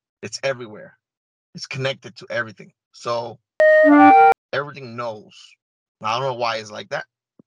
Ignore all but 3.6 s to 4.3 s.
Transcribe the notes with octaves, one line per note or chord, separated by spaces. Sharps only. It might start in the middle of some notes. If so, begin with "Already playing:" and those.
Already playing: D#5
D4
F5
G5
A#4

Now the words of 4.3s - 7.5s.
everything knows. I don't know why it's like that,